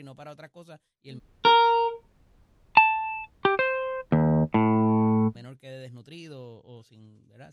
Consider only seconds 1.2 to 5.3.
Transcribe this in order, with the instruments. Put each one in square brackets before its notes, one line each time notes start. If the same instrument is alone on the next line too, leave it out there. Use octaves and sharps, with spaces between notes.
[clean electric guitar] A#4
A5
G4
C5
D#2
A2